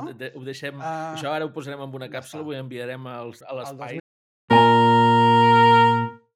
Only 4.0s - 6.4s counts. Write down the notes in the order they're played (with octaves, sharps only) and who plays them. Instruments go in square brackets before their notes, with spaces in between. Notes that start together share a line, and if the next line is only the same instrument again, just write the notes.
[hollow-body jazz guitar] A#2 G#5 [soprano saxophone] A#4